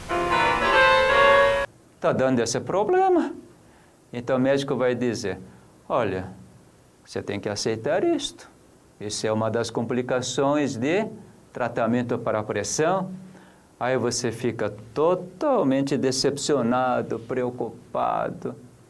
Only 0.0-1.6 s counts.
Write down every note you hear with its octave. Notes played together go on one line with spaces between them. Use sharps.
C3 E3 G#3 F4
A#2 E3 D4 F#4 B4
A#2 E4 G4 C#5
A4 B4 C5
A2 C3 A#3 C#5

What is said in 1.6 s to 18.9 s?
está dando esse problema. Então o médico vai dizer: Olha, você tem que aceitar isto. Isso é uma das complicações de tratamento para pressão Aí você fica totalmente decepcionado, preocupado.